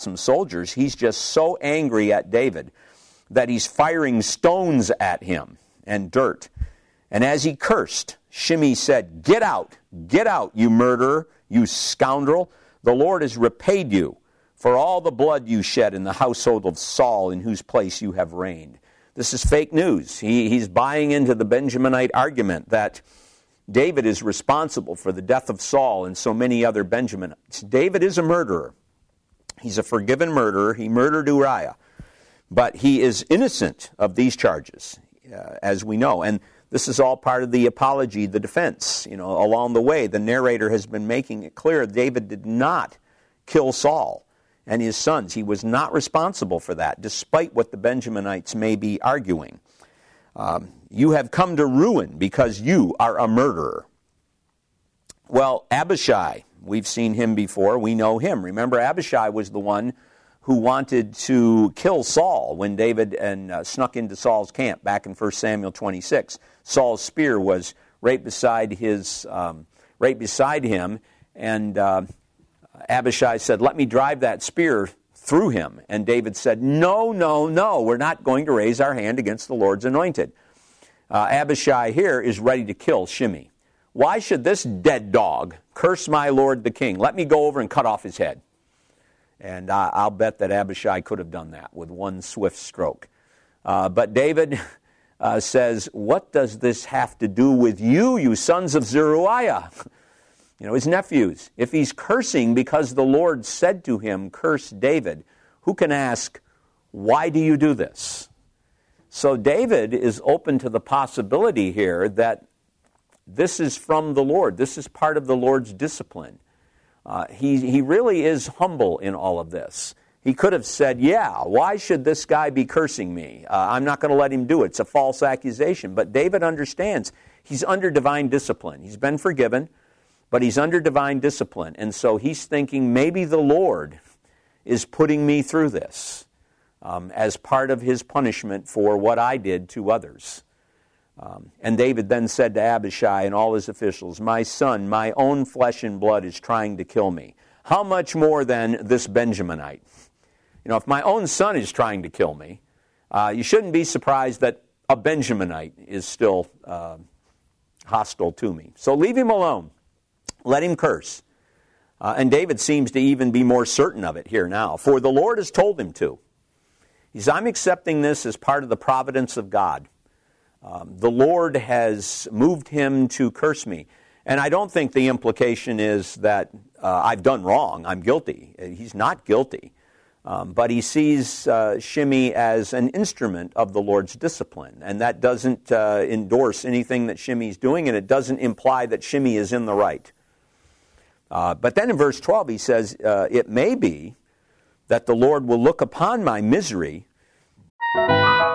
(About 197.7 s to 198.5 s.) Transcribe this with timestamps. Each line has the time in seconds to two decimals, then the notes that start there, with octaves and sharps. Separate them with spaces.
197.82 A#5
197.95 F#4 E5
198.08 G#1 B4 G5
198.23 D6 D#6
198.39 E5 G#5 C#6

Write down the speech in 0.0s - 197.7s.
some soldiers. He's just so angry at David that he's firing stones at him and dirt. And as he cursed, Shimei said, Get out, get out, you murderer, you scoundrel. The Lord has repaid you for all the blood you shed in the household of Saul, in whose place you have reigned. This is fake news. He, he's buying into the Benjaminite argument that David is responsible for the death of Saul and so many other Benjaminites. David is a murderer. He's a forgiven murderer. He murdered Uriah. But he is innocent of these charges, uh, as we know. And this is all part of the apology, the defense. You know, along the way, the narrator has been making it clear David did not kill Saul and his sons. He was not responsible for that, despite what the Benjaminites may be arguing. Um, you have come to ruin because you are a murderer. Well, Abishai, we've seen him before. We know him. Remember, Abishai was the one who wanted to kill Saul when David and uh, snuck into Saul's camp back in 1 Samuel 26. Saul's spear was right beside his, um, right beside him, and uh, Abishai said, "Let me drive that spear through him. And David said, No, no, no, we're not going to raise our hand against the Lord's anointed. Uh, Abishai here is ready to kill Shimei. Why should this dead dog curse my Lord the king? Let me go over and cut off his head. And uh, I'll bet that Abishai could have done that with one swift stroke. Uh, but David uh, says, What does this have to do with you, you sons of Zeruiah? you know, his nephews. If he's cursing because the Lord said to him, Curse David, who can ask, Why do you do this? So David is open to the possibility here that this is from the Lord. This is part of the Lord's discipline. Uh, he, he really is humble in all of this. He could have said, Yeah, why should this guy be cursing me? Uh, I'm not going to let him do it. It's a false accusation. But David understands he's under divine discipline. He's been forgiven but he's under divine discipline. And so he's thinking maybe the Lord is putting me through this um, as part of his punishment for what I did to others. Um, and David then said to Abishai and all his officials, My son, my own flesh and blood is trying to kill me. How much more than this Benjaminite? You know, if my own son is trying to kill me, uh, you shouldn't be surprised that a Benjaminite is still uh, hostile to me. So leave him alone. Let him curse. Uh, and David seems to even be more certain of it here now. For the Lord has told him to. He says, I'm accepting this as part of the providence of God. Um, the Lord has moved him to curse me. And I don't think the implication is that uh, I've done wrong, I'm guilty. He's not guilty. Um, but he sees uh, Shimei as an instrument of the Lord's discipline. And that doesn't uh, endorse anything that Shimei's doing, and it doesn't imply that Shimei is in the right. Uh, but then in verse 12, he says, uh, It may be that the Lord will look upon my misery